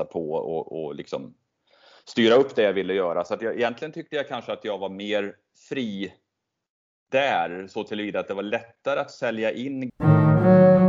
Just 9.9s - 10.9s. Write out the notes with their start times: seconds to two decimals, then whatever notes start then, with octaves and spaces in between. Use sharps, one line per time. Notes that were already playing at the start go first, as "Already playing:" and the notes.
10.01 A2 D#3
10.39 F#3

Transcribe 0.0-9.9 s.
på och, och liksom styra upp det jag ville göra. Så att jag, egentligen tyckte jag kanske att jag var mer fri där så tillvida att det var lättare att sälja in